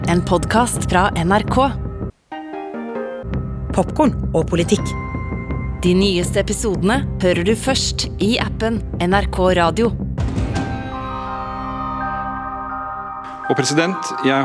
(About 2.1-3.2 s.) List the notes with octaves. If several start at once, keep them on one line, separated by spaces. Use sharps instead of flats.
D#4 G5 A#5
G4 F5 G#5
A#3 A#4 D5
A#4
A#3 G#4 C5